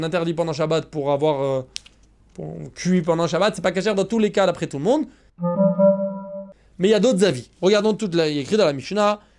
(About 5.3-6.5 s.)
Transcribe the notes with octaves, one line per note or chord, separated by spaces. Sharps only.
F3
G3
G3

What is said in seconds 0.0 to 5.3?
interdit pendant Shabbat pour avoir euh, cuit pendant Shabbat, c'est pas cachère dans tous les cas d'après tout le monde,